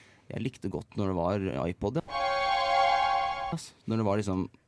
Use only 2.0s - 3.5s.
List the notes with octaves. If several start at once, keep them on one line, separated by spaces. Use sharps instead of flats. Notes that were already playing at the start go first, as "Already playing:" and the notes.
C#5 F5 G5 G#5 C6 C#6